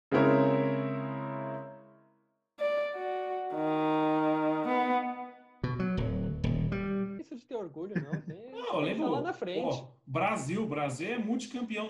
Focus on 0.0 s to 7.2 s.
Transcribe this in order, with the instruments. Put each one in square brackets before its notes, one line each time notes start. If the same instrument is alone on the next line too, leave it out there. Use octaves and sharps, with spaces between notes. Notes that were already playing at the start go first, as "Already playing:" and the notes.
[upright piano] C#3 G#3 C4 E4 A#4 C#5
[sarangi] D5
F#4
D#3
B3
[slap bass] B2
F#3
D1
D#1
G3